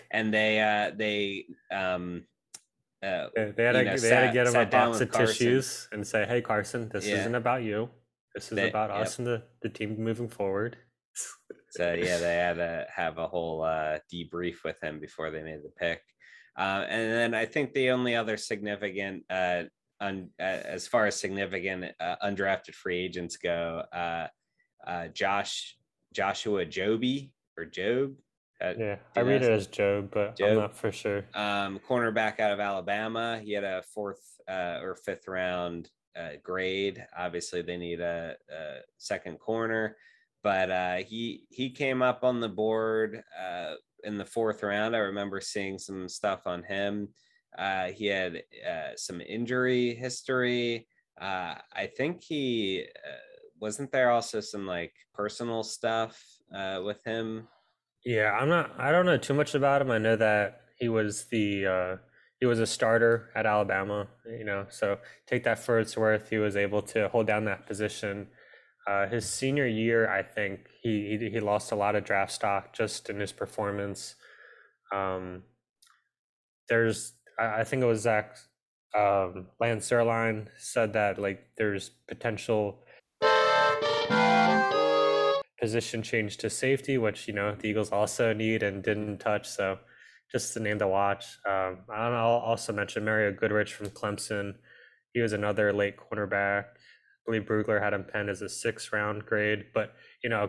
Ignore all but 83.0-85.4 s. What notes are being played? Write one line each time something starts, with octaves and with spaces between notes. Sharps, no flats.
A4 C5 D5 D#5
A4 A#4 D5
E3 A3 B4 F5 G5
G4 C5
D#3 G#4 C#5